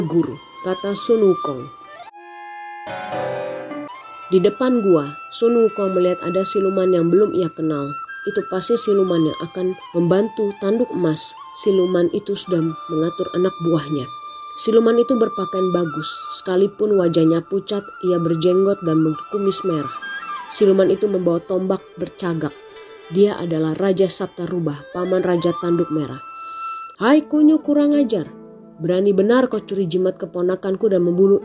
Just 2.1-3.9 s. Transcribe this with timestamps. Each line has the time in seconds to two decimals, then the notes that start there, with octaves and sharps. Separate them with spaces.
2.12 F4 G#5
2.87 G#2 F#3 D#4 F#5
3.12 C3 F3 B3 D#4 D5
3.71 D4 D6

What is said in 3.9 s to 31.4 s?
Di depan gua, Sun Wukong melihat ada siluman yang belum ia kenal. Itu pasti siluman yang akan membantu tanduk emas. Siluman itu sudah mengatur anak buahnya. Siluman itu berpakaian bagus, sekalipun wajahnya pucat, ia berjenggot dan berkumis merah. Siluman itu membawa tombak bercagak. Dia adalah Raja Sabta Rubah, paman Raja Tanduk Merah. Hai kunyu kurang ajar, berani benar kau curi jimat keponakanku dan membunuh